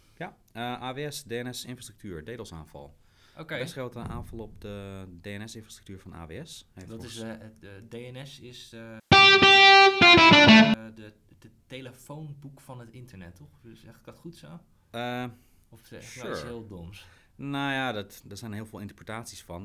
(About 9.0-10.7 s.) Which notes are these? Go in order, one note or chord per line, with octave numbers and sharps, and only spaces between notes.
G4
G4
F4
E4
D4
A3